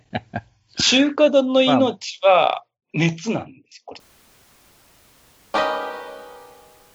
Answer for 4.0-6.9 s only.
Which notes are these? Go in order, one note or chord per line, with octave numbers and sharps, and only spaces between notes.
C#4 G4 A#4 B4 D#5